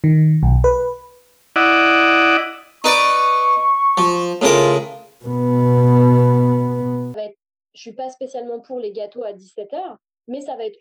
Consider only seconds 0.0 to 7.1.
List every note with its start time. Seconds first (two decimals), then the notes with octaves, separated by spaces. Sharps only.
0.04 D#3
0.43 B1
0.64 B4
1.56 E4 D5 D#5 F#5
2.84 D#4 B4 D5 C#6
3.98 F3
4.42 A2 C#3 F4 A#4
5.25 B2 B3